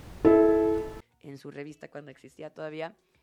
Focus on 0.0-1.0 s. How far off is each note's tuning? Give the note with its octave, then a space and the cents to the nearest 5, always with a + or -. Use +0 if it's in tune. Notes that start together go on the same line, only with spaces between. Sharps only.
E4 +0 A4 -25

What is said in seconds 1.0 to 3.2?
en su revista cuando existía todavía